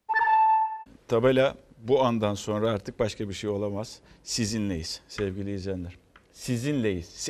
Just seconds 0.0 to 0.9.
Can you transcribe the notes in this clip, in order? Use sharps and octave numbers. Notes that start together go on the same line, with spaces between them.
A5
A6
A#5
A5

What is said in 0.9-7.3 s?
tabela bu andan sonra artık başka bir şey olamaz. Sizinleyiz sevgili izleyenler. Sizinleyiz.